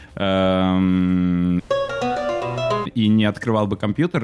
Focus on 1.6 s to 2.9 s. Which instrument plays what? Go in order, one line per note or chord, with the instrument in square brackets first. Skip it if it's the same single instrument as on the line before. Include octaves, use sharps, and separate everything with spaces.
[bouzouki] C#5
A#4
B3
D5
F4
B2
E5
G#3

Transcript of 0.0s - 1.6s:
эм,